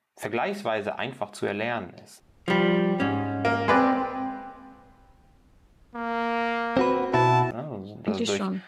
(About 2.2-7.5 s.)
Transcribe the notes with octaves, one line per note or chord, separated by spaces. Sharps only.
F3 G3
G#2 C#4
A#3
G#3 C4 B4 D5
A#3
C4 F#4 B4
B2 E4 F#4 A5